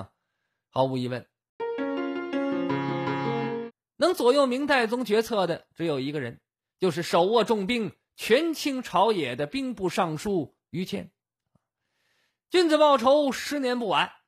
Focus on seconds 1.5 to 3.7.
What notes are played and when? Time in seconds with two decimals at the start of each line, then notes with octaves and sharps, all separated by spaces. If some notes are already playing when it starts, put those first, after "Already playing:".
1.60 A#4
1.78 C#4
1.97 F4
2.15 F4
2.33 C#4
2.52 F3
2.69 C#3
2.88 F3
3.07 C#3
3.25 A#3
3.43 A#3